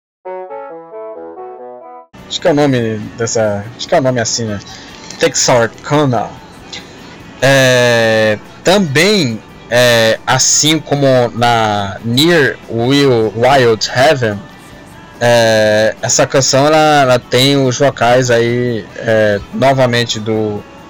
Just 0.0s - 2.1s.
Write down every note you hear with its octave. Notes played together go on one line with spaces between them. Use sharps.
F#3
C#4 A4 C#5
E3
A3 E4
E2
B2 A3 F#4
B2
B3 E4